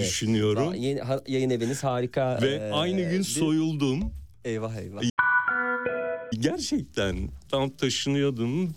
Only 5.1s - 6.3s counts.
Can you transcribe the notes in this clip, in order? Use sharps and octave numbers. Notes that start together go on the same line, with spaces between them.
B5 C#6 D6 F#6
B3 F#5 F6
B4 E5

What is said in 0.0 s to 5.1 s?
düşünüyorum. Yeni- ha- yayın eviniz harika. Ve ee, aynı gün bir- soyuldum. Eyvah eyvah.